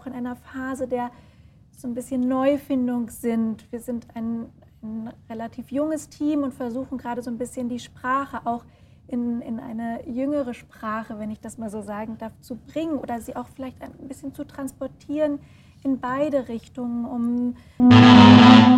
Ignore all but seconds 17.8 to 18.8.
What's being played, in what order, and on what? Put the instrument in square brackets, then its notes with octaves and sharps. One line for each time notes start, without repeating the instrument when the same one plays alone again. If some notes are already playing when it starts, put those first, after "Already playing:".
Already playing: [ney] B3
[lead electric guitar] A2
A2
G#2
A2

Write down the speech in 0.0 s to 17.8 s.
in einer Phase der so ein bisschen Neufindung sind. Wir sind ein, ein relativ junges Team und versuchen gerade so ein bisschen die Sprache auch in, in eine jüngere Sprache, wenn ich das mal so sagen darf, zu bringen oder sie auch vielleicht ein bisschen zu transportieren in beide Richtungen, um